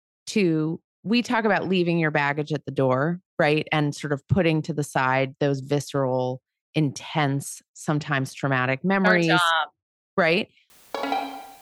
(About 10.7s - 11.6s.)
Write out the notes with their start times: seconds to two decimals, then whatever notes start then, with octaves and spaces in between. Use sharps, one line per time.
10.94 C#5
11.03 C#4
11.12 G5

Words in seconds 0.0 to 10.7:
to, we talk about leaving your baggage at the door, right? And sort of putting to the side those visceral, intense, sometimes traumatic memories right?